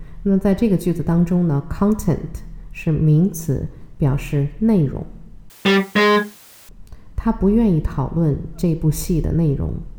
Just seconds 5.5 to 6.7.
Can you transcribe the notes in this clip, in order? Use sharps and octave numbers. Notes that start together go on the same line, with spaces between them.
G3
G#3